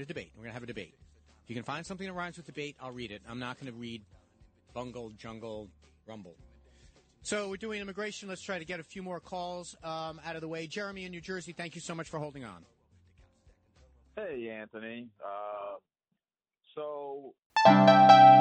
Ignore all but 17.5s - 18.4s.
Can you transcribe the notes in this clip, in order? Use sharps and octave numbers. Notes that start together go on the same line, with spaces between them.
A5
C3 G3 D4 E5 G5
E5 G5
E5 G5